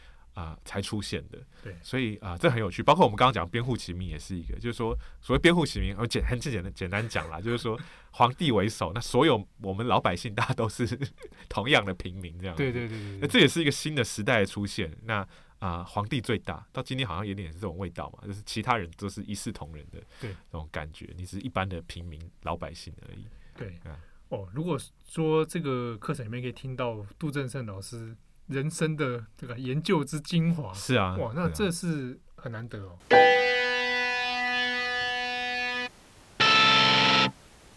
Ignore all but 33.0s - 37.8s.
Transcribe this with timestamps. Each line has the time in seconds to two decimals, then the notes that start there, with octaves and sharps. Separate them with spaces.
33.11 B3 B4 G5
36.40 C2 A4